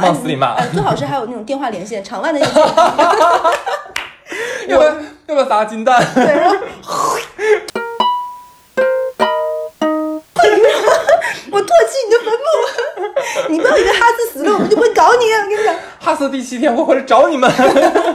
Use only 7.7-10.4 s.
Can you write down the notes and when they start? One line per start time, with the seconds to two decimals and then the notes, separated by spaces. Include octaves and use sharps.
7.75 A#4
8.00 B5
8.77 A#4 C5
9.20 A#4 D#5 B5
9.81 D#4